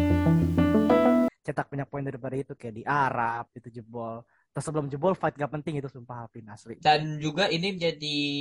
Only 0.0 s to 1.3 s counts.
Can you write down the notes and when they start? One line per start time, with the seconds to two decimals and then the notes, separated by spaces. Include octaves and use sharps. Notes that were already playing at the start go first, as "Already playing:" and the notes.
Already playing: F2 D4
0.10 F2
0.26 E3
0.42 F2
0.58 F2 D4
0.75 A3
0.90 B3 E4
1.06 B3